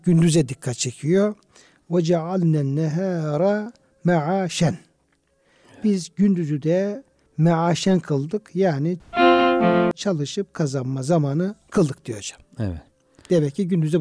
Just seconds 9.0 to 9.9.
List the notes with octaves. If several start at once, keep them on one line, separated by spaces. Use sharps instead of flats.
C4 F4
F3 A3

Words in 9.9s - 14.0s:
çalışıp kazanma zamanı kıldık diyor hocam. Evet. Demek ki gündüzde